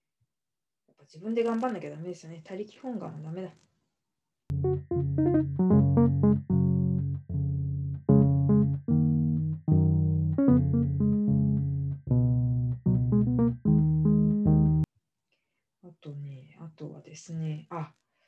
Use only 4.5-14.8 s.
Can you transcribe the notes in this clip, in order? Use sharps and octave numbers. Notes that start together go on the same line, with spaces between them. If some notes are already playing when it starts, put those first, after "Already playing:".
Already playing: F2 C#3
F#4
F2 C#3 F4
D#4
F4
D#4
F#3
F#2 C#3 G#3
A#3
G#3
F#2 C#3 F#3
F2 C#3
F2 C#3 G#3
G#3
F#2 D#3 A#3
F#2 D#3
C#4
F2 C#3 B3
A#3
G#3
F2 C#3
C#2 B2
C#2 B2 F#3
G#3
B3
A#3
D#2 D#3 G#3
G#3
D#2 D#3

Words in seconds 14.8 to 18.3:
あとね、あとはですね、あ、